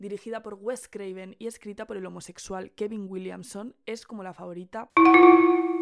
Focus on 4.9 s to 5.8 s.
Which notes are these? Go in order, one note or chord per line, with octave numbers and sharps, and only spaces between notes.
E4
F#5
F4
E4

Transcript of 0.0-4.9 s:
Dirigida por Wes Craven y escrita por el homosexual Kevin Williamson, es como la favorita